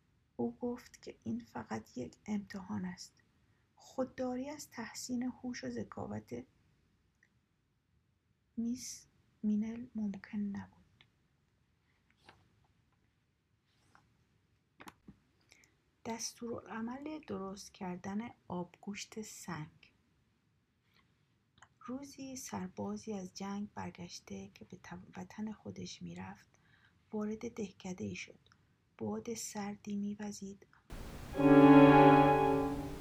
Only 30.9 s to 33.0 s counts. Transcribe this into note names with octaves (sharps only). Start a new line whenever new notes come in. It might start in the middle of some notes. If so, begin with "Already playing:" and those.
D3 C#4 G4 G#5